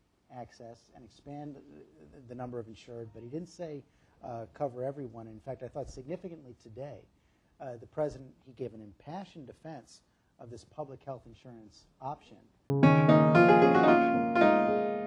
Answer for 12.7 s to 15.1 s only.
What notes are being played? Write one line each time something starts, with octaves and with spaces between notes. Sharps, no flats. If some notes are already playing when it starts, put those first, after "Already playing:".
Already playing: C#3
D#3 C#4
A#3 D#4
F3 F4
G#4
C#4 G#4
F#4
D#4
A#3 F4
A#3
F4
G#3 D#4
G#4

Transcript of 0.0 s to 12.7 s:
access and expand the, the number of insured, but he didn't say uh, cover everyone. In fact, I thought significantly today, uh, the president, he gave an impassioned defense of this public health insurance option,